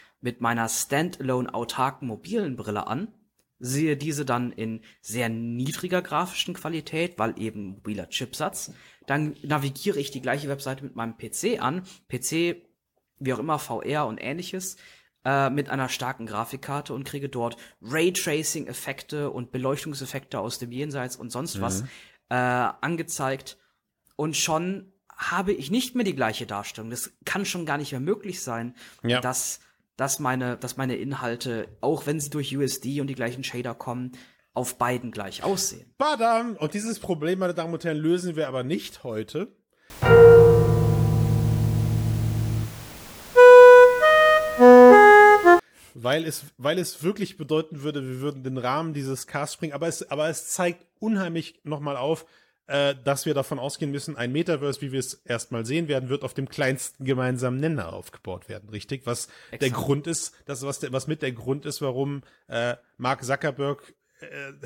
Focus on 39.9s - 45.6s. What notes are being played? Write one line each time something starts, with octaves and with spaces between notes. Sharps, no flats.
D#1 A1 A#4
B4
D#5
B3
G#4
F4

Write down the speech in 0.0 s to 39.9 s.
mit meiner standalone autarken mobilen Brille an, sehe diese dann in sehr niedriger grafischen Qualität, weil eben mobiler Chipsatz. Dann navigiere ich die gleiche Webseite mit meinem PC an, PC, wie auch immer, VR und ähnliches, äh, mit einer starken Grafikkarte und kriege dort Raytracing-Effekte und Beleuchtungseffekte aus dem Jenseits und sonst was äh, angezeigt. Und schon habe ich nicht mehr die gleiche Darstellung. Das kann schon gar nicht mehr möglich sein, Ja. dass, dass, meine, dass meine Inhalte, auch wenn sie durch USD und die gleichen Shader kommen, auf beiden gleich aussehen. Badam! Und dieses Problem, meine Damen und Herren, lösen wir aber nicht heute,